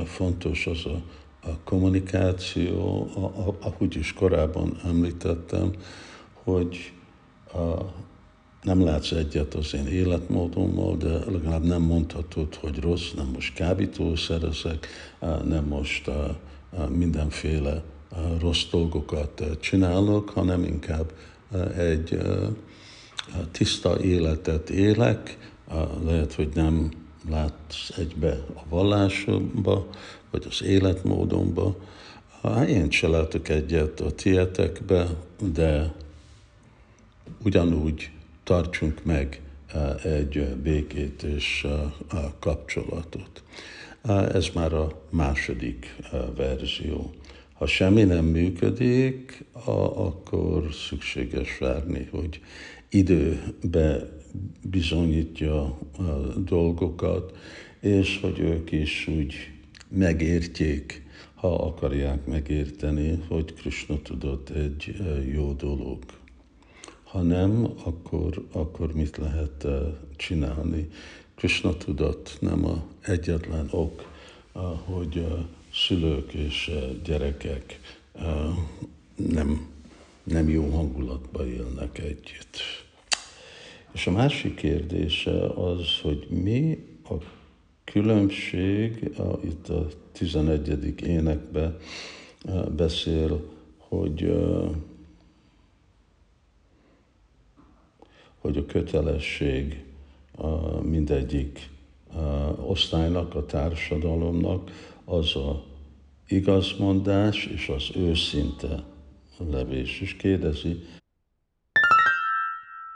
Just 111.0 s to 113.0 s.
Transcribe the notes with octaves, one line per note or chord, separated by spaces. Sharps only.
A6
F6
E6
A#6
G6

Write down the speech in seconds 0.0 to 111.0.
Fontos az a, a kommunikáció, ahogy is korábban említettem, hogy a, nem látsz egyet az én életmódommal, de legalább nem mondhatod, hogy rossz, nem most kábítószerezek, nem most mindenféle rossz dolgokat csinálok, hanem inkább egy tiszta életet élek, lehet, hogy nem látsz egybe a vallásomba, vagy az életmódomba. Én se látok egyet a tietekbe, de ugyanúgy tartsunk meg egy békét és kapcsolatot. Ez már a második verzió. Ha semmi nem működik, akkor szükséges várni, hogy időbe bizonyítja a dolgokat, és hogy ők is úgy megértjék, ha akarják megérteni, hogy Krishna tudott egy jó dolog. Ha nem, akkor, akkor mit lehet csinálni? Krishna tudott nem a egyetlen ok, hogy szülők és gyerekek nem, nem jó hangulatba élnek együtt. És a másik kérdése az, hogy mi a különbség, a, itt a 11. énekben beszél, hogy, hogy a kötelesség mindegyik osztálynak, a társadalomnak az a igazmondás és az őszinte levés. És kérdezi,